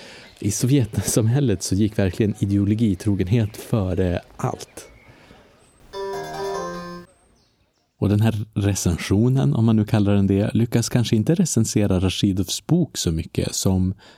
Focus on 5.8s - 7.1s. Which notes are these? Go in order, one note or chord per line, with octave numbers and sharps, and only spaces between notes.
G3
D#2 F5
F5
D#3 G3 G5
F5
F2 C5
F3